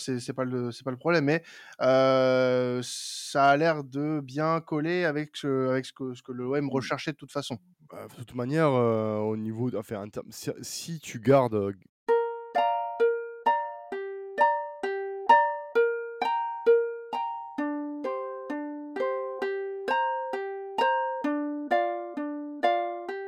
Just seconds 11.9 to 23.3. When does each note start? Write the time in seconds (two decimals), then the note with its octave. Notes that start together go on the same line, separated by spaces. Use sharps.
12.08 A#4
12.55 D5 F5 A#5
13.00 A#4
13.46 D5 F5 A#5
13.92 G4
14.38 D5 A#5
14.83 G4
15.29 D5 A#5
15.75 A#4
16.22 G5 A#5
16.66 A#4
17.13 G5 A#5
17.58 D4
18.04 G4 C5
18.50 D4
18.96 G4 C5
19.42 G4
19.88 C5 A#5
20.33 G4
20.78 C5 A#5
21.24 D4
21.71 F4 D5 F5
22.17 D4
22.63 F4 D5 F5
23.09 G4